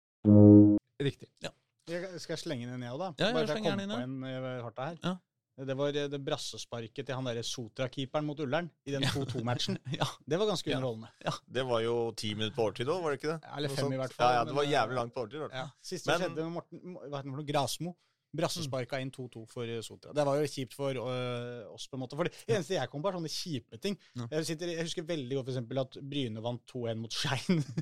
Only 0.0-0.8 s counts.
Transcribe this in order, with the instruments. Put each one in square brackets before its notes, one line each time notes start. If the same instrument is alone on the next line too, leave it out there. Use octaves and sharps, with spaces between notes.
[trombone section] G#2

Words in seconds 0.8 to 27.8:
Riktig. Jeg skal jeg slenge den inn, jeg òg, da? Ja, ja, Bare for jeg kom gjerne på inn, en eh, harta her. Ja. Det var eh, det brassesparket til han derre Sotra-keeperen mot Ullern i den 2-2-matchen. Ja. Det var ganske Ja. underholdende. Det var jo ti minutter på overtid òg, var det ikke det? Ja, eller fem i hvert fall, Ja, ja, det var jævlig eh, langt på overtid. Ja. Siste Men- skjedde med Morten hva heter han for noe, Grasmo. Brassesparka inn 2-2 for eh, Sotra. Det var jo kjipt for øh, oss, på en måte. For det eneste jeg kom på, er sånne kjipe ting. Ja. Jeg, sitter, jeg husker veldig godt for at Bryne vant 2-1 mot Skein